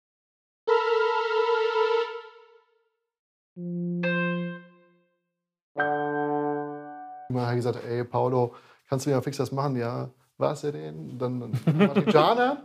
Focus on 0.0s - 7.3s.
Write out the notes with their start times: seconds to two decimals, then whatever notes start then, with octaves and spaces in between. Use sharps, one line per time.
0.67 A4 A#4 B5 E6 F6
3.57 F3
4.03 C5
5.77 D3 D5 F#5 G6